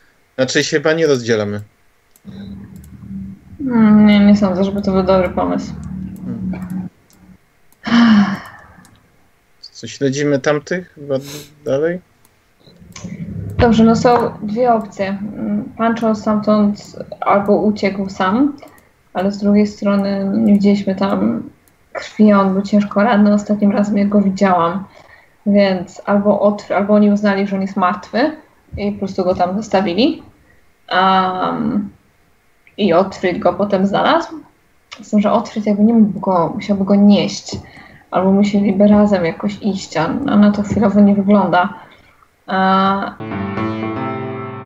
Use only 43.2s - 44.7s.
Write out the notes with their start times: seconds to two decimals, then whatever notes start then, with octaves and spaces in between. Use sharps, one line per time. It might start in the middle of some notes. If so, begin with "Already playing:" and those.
Already playing: A2 D3
43.31 G2
43.57 A2
43.82 A2
43.96 C3